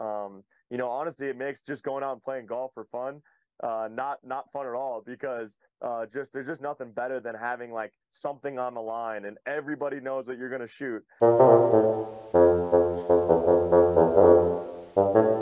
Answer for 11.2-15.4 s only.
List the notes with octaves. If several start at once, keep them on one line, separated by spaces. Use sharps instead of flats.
A#2
C3
A#2
A2
F2
F2
F2
E2
F2
F2
E2
G2
F2
G2
A2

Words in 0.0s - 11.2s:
Um, you know, honestly, it makes just going out and playing golf for fun uh, not not fun at all because uh, just there's just nothing better than having like something on the line and everybody knows what you're going to shoot